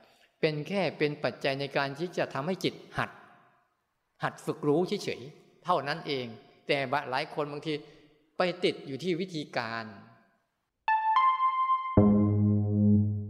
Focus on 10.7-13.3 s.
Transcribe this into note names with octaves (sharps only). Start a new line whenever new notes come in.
A5
C6
G#2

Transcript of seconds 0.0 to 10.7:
เป็นแค่เป็นปัจจัยในการที่จะทำให้จิตหัดหัดฝึกรู้เฉยๆเท่านั้นเองแต่หลายคนบางทีไปติดอยู่ที่วิธีการ